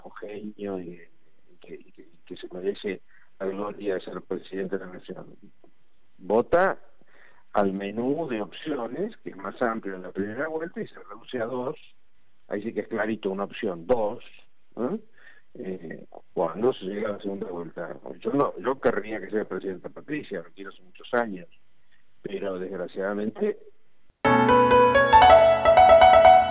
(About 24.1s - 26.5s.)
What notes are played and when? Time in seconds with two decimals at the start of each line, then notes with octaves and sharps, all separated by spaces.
24.25 B2 A3 C#4 A4
24.49 B4
24.71 B4
24.95 C#5
25.13 A5
25.22 F#5
25.30 E5
25.65 E5
25.77 F#5
25.89 E5
26.01 F#5
26.13 E5
26.25 F#5